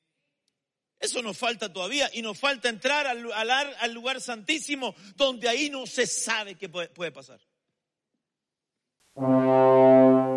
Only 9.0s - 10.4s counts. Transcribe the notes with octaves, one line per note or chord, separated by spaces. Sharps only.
C3